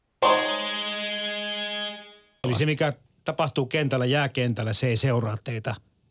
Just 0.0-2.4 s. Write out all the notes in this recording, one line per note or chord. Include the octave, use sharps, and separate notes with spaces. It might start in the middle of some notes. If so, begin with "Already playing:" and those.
G#3 D#4 C5 C#5 F#5 A5 C6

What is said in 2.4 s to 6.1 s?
Eli se, mikä tapahtuu kentällä, jääkentällä, se ei seuraa teitä